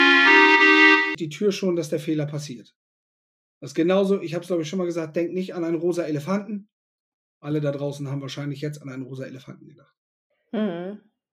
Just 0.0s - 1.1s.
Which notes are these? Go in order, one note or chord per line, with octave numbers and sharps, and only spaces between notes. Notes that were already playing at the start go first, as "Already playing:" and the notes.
Already playing: C#4 F4
D#4 G4
D#4 G4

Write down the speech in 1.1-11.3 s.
die Tür schon, dass der Fehler passiert. Das ist genauso, ich habe es glaube ich schon mal gesagt, denkt nicht an einen rosa Elefanten. Alle da draußen haben wahrscheinlich jetzt an einen rosa Elefanten gedacht. Mhm.